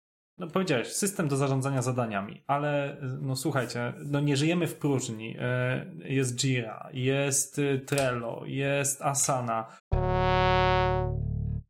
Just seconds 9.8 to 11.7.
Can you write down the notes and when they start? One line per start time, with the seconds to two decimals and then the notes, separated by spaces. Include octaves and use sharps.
9.92 D1 F#3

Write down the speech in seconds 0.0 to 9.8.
no powiedziałeś, system do zarządzania zadaniami, ale no słuchajcie, no nie żyjemy w próżni. E, jest Jira, jest e, Trello, jest Asana.